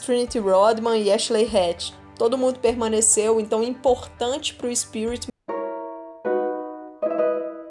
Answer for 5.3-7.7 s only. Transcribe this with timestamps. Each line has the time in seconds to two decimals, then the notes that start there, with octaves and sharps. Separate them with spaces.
5.48 E4 A#4 C#5
6.25 D#4 F#4 B4
7.02 B4 D#5
7.06 E4 E5
7.18 B4 D#5